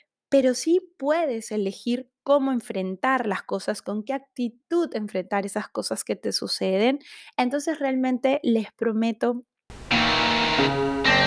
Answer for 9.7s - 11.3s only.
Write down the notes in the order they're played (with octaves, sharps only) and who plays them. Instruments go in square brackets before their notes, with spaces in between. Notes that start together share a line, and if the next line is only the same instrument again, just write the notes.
[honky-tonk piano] A#2 [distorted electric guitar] D#3 E3
[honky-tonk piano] C#3
[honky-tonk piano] F#1 A#6 [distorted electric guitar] C4